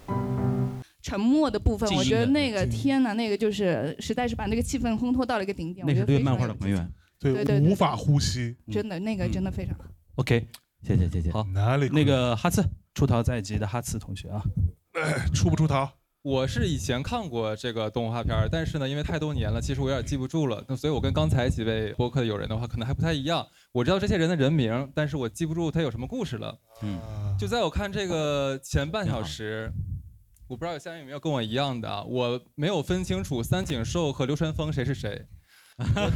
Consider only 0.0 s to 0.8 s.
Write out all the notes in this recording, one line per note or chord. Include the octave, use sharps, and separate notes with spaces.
C2 B2 G3 B5
C2 B2 G3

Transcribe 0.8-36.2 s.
沉默的部分，我觉得那个天呐，那个就是实在是把那个气氛烘托到了一个顶点。那是我觉得非常对漫画的还原。对对对无法呼吸。真的那个真的非常好。OK，谢谢谢谢。好，哪里那个哈次出逃在即的哈次同学啊，出不出逃？我是以前看过这个动画片儿，但是呢，因为太多年了，其实我有点记不住了。那所以我跟刚才几位播客的友人的话，可能还不太一样。我知道这些人的人名，但是我记不住他有什么故事了。嗯，就在我看这个前半小时，我不知道有下面有没有跟我一样的啊，我没有分清楚三井寿和流川枫谁是谁。